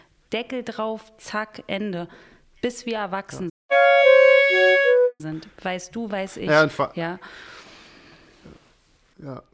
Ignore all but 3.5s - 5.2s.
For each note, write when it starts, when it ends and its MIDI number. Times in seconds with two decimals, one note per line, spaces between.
3.71 4.94 73
3.71 4.02 77
4.04 4.38 72
4.50 4.74 66
4.84 5.05 71